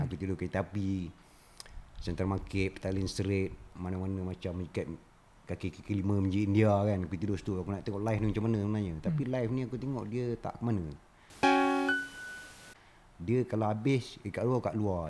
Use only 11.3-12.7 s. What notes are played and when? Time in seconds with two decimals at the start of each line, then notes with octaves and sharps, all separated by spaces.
11.43 C#4 F#4 G5 G#5
11.89 F#6